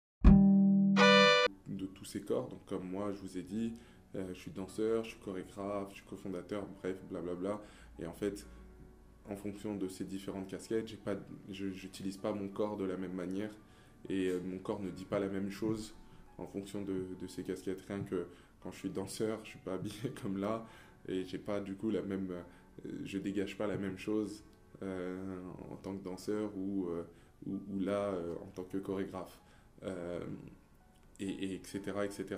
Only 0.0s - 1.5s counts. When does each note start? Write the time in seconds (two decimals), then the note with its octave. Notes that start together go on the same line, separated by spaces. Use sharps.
0.24 D#3 G3
0.96 B4 D5